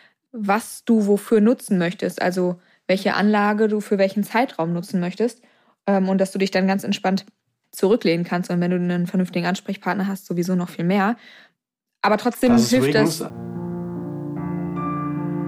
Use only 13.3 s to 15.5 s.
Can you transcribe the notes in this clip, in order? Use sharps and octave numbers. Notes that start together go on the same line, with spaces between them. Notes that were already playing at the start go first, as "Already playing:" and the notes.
Already playing: F2 A#2
F3
D3
F2
D3 D6
F3